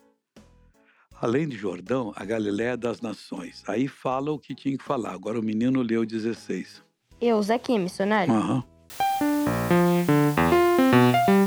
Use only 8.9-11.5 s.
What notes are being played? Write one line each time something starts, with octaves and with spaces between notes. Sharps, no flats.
G5
D4
A#1
F3
D3
E2
F4
C4
B2
F5
G3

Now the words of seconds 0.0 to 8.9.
além do Jordão, a Galileia das nações. Aí fala o que tinha que falar. Agora o menino leu 16. Eu, Zequinha, missionário. Aham.